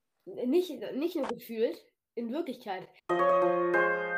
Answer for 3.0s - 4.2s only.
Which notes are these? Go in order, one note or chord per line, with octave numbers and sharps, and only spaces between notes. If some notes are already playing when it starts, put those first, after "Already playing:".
F3 D#5
C#5
D#5
F3
G#3 C5